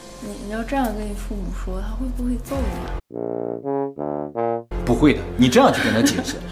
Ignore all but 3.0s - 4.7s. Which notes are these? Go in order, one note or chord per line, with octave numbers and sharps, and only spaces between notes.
A#1
C#3
D2
A#2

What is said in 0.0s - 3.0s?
你你要这样跟你父母说，他会不会揍你啊？